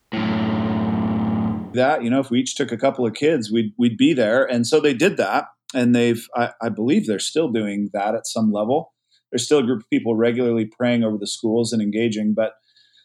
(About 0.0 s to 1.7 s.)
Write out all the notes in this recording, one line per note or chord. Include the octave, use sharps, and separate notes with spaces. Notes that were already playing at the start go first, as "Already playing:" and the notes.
F#2 A2